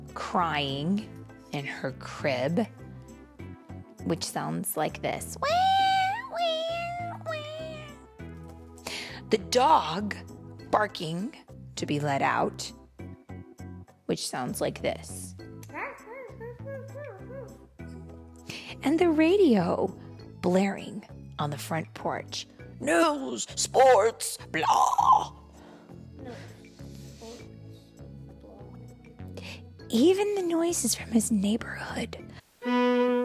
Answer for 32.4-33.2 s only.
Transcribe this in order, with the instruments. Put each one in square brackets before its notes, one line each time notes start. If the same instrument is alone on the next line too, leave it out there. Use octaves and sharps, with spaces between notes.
[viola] B3 [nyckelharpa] B4